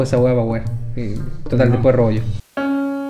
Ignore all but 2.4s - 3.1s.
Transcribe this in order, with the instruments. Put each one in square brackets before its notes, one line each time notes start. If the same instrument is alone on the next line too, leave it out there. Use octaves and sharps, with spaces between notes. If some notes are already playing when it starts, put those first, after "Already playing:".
[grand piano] C#4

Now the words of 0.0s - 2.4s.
esa weá para. Sí, Total, después robo yo.